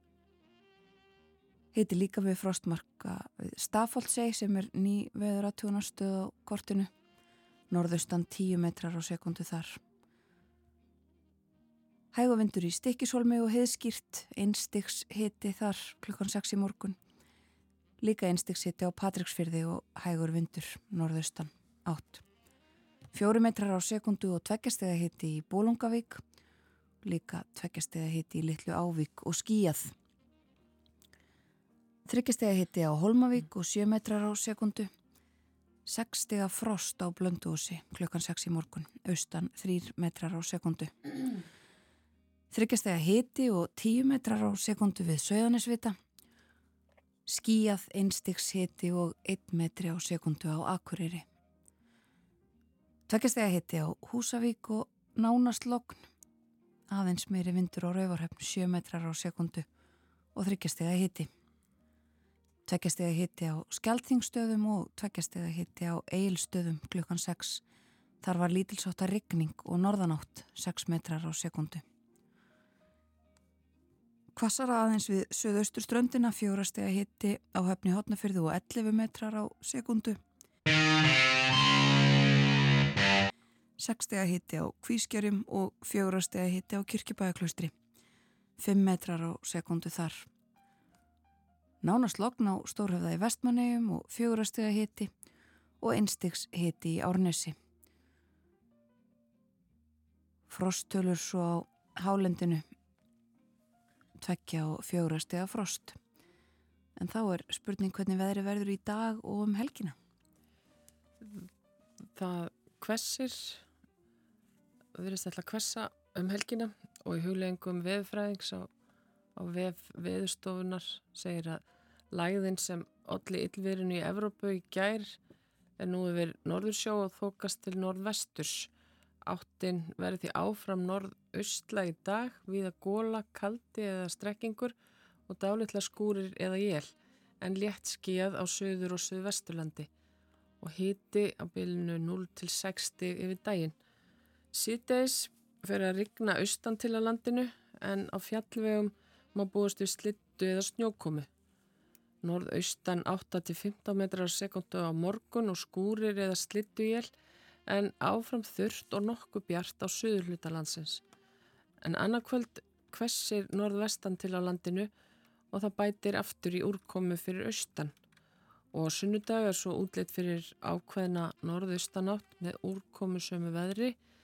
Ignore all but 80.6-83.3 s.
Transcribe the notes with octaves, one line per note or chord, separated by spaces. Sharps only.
D#3
C3
C#2 C6
G2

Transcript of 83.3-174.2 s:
6 stega hitti á kvískerjum og fjórastega hitti á kirkibæðaklaustri, 5 metrar á sekundu þar. Nánast logn á stórhefðaði vestmannegjum og fjórastega hitti og einstigs hitti í árnesi. Frosttölur svo á hálendinu, tvekkja og fjórastega frost. En þá er spurning hvernig veðri verður í dag og um helgina? Það hvessir, verðist alltaf hvessa um helgina og í hugleggingum veðfræðings á, á veð, veðustofunar segir að læðin sem allir yllverinu í Evrópu í gær er nú yfir norðursjó og þokast til norðvesturs. Áttin verður því áfram norðaustla í dag við að góla, kaldi eða strekkingur og dálitla skúrir eða jél en létt skíjað á söður og söðvesturlandi og hiti á bylnu 0-60 yfir daginn. Sýteis fyrir að rigna austan til að landinu en á fjallvegum má búast við slittu eða snjókomi. Norðaustan 8-15 metrar sekundu á morgun og skúrir eða slittu jél en áfram þurft og nokkuð bjart á söðurhlutalandsins. En annarkvöld hvessir norðvestan til á landinu og það bætir aftur í úrkomu fyrir austan og sunnudag er svo útleitt fyrir ákveðna norðaustanátt með úrkomu sömu veðri,